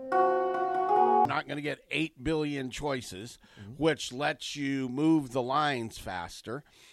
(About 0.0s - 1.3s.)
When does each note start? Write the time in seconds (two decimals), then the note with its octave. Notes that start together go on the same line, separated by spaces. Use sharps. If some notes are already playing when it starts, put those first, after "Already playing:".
Already playing: C4
0.12 F3 F#4
0.54 F4 F#4
0.74 F#4
0.89 G#4
0.96 A#3 F#4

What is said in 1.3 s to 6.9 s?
not going to get 8 billion choices, Mm-hmm. which lets you move the lines faster.